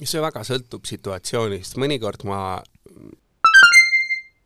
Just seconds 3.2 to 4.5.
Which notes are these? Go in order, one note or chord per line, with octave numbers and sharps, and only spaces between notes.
E6
G6
F6
C7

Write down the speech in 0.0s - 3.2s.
see väga sõltub situatsioonist, mõnikord ma